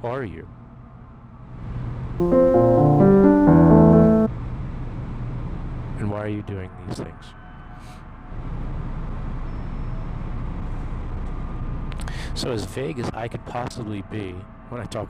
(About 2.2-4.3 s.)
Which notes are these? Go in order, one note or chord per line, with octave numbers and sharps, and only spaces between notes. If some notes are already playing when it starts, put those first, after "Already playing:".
Already playing: F3
C4
A#2
D3
G3
D4
E2
A3
A3